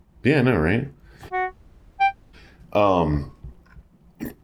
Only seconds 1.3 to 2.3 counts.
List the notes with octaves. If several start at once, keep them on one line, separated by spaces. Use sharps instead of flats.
F#4
G5